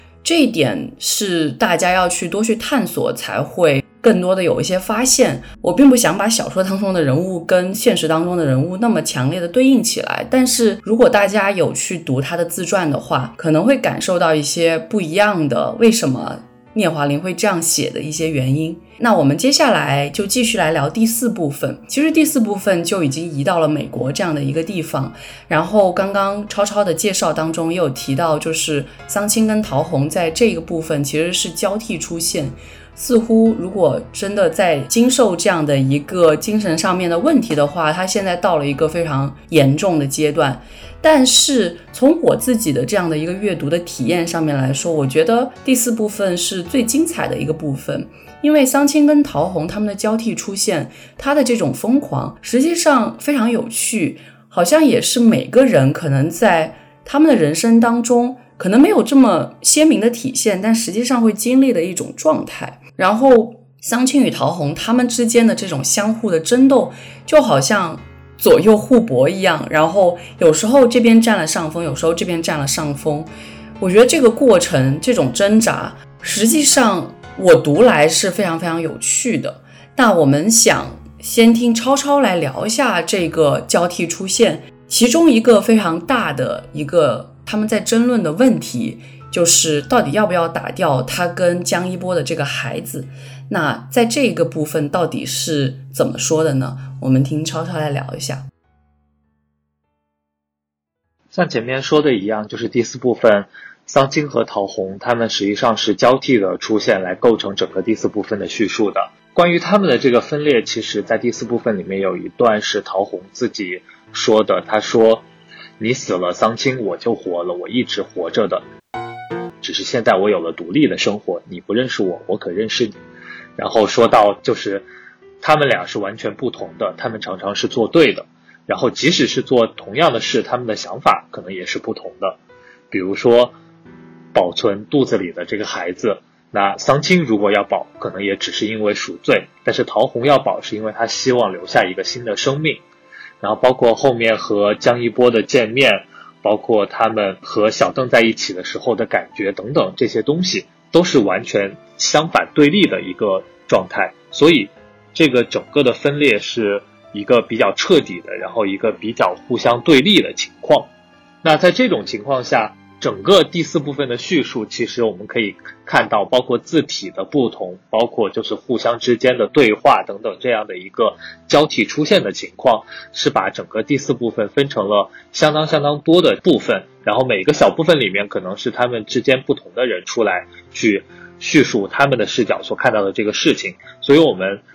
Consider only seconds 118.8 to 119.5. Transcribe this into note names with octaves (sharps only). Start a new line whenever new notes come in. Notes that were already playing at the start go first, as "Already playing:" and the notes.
A#2 F#5
F3 A#3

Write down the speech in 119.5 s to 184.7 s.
只是现在我有了独立的生活，你不认识我，我可认识你。”然后说到就是他们俩是完全不同的，他们常常是做对的。然后，即使是做同样的事，他们的想法可能也是不同的。比如说，保存肚子里的这个孩子，那桑青如果要保，可能也只是因为赎罪；但是陶虹要保，是因为他希望留下一个新的生命。然后，包括后面和江一波的见面，包括他们和小邓在一起的时候的感觉等等，这些东西都是完全相反对立的一个状态。所以，这个整个的分裂是。一个比较彻底的，然后一个比较互相对立的情况。那在这种情况下，整个第四部分的叙述，其实我们可以看到，包括字体的不同，包括就是互相之间的对话等等这样的一个交替出现的情况，是把整个第四部分分成了相当相当多的部分，然后每个小部分里面可能是他们之间不同的人出来去叙述他们的视角所看到的这个事情，所以我们。